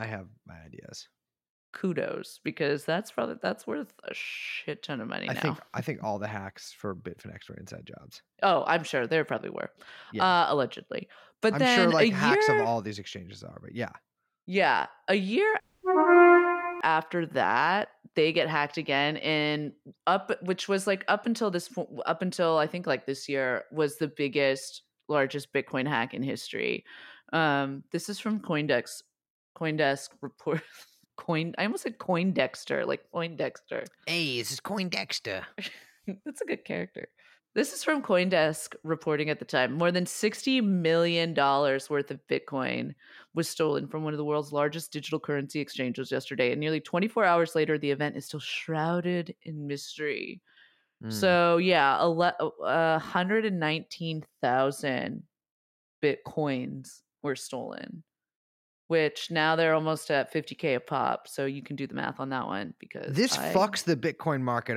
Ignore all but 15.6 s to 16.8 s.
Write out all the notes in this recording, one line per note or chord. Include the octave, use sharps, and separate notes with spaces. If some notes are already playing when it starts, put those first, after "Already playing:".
F#4
D#4
F4